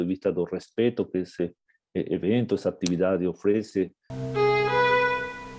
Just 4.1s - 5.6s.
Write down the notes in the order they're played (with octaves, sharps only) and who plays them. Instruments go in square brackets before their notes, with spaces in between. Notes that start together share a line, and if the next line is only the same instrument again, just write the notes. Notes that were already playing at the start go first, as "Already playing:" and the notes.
Already playing: [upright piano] C2
[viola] G#4
B4